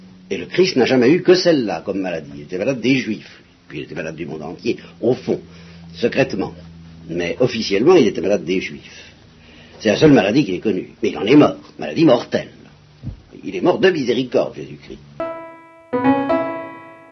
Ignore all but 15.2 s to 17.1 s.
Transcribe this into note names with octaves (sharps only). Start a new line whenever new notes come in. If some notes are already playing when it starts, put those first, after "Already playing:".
Already playing: E4
B3
C#4
E4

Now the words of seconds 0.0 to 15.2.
Et le Christ n'a jamais eu que celle-là comme maladie. Il était malade des Juifs, puis il était malade du monde entier, au fond secrètement. Mais officiellement, il était malade des Juifs. C'est la seule maladie qu'il ait connue. Mais il en est mort, maladie mortelle. Il est mort de miséricorde, Jésus-Christ.